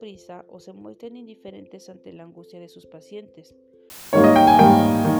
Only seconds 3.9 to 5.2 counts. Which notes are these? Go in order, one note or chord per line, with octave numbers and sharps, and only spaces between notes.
G#2 D#3 G3 A#3 C#5
D#5
G5
G#5
G#2 D#3 G3 A#3 G5
D#3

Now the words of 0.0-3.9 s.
prisa o se muestren indiferentes ante la angustia de sus pacientes.